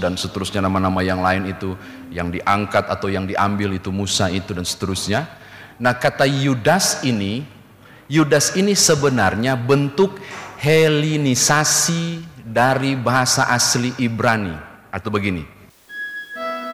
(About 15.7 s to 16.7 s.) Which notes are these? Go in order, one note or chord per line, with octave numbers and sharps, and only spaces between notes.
G#6
B3 E5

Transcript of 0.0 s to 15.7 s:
dan seterusnya nama-nama yang lain itu yang diangkat atau yang diambil itu Musa itu dan seterusnya. Nah kata Yudas ini, Yudas ini sebenarnya bentuk helinisasi dari bahasa asli Ibrani atau begini